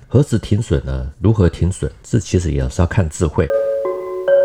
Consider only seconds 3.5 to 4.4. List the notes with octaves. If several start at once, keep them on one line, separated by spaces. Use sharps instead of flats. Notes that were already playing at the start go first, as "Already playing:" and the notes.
Already playing: A4 C#5
F#4
C#5